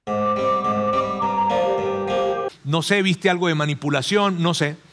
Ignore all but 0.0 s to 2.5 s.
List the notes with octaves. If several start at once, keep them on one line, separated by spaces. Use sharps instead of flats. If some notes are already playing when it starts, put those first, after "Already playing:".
G#2 D6
G3 C4
G#2
G3 C4
G2 A#5
A#5
F3 A#3 D5
G4
G2
F3 A#3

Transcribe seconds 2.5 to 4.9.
no sé, viste algo de manipulación, no sé,